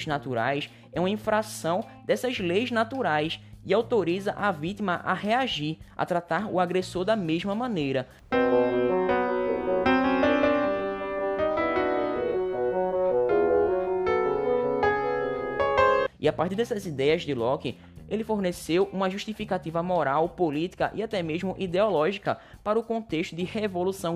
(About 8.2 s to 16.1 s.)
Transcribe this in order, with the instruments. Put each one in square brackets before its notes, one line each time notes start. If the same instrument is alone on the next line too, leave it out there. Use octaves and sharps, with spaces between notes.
[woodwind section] B2 [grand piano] C4
[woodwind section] B2
B2
F#3
[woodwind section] F#3 [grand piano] B3
[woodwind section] F#3
C2
F#3
[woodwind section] F#3 [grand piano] C4
[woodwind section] C2 [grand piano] C#4
[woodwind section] A#2 [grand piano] D4
[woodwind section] A#2 [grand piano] D4
[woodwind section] G3
G3
G3
G3
[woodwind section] G3 [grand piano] D#4
[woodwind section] B3 [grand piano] E4
[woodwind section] D4 [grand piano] F#4
[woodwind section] A#2
E2
F#3
B2
F#3
F#3
B2
[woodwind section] E2 [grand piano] F4
[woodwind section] E2
F#3
F#3
[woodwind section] B3 [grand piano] A4
[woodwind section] C#3
B3
C#3
[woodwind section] C#3 [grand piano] G#4
[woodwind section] B3
C3
C#2
[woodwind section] G#3 [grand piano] C#5
[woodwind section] C#2 [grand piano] C5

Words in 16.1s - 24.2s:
E a partir dessas ideias de Locke, ele forneceu uma justificativa moral, política e até mesmo ideológica para o contexto de Revolução